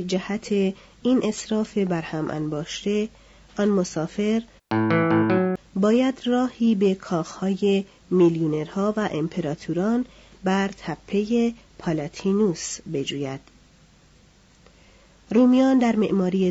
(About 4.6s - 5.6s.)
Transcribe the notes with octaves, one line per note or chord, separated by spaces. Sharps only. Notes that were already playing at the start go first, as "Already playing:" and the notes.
A2
E3
A2
F#3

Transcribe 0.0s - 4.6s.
جهت این اصراف برهم انباشته آن مسافر